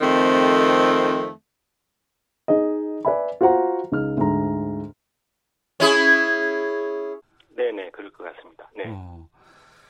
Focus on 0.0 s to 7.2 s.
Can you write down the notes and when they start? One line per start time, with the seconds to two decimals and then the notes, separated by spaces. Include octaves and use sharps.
0.01 F2 D#3 A3 C4
2.48 D#4 G#4 D#5
3.05 B4 D5 E5 G#5 B5
3.41 F4 F#4 C5 F#5 A#5
3.92 C#2 D#4 G#4 F6
4.17 D2 G#2 A#5
5.80 C#4 E4 G#4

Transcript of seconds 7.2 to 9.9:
네네 그럴 것 같습니다. 네. 어,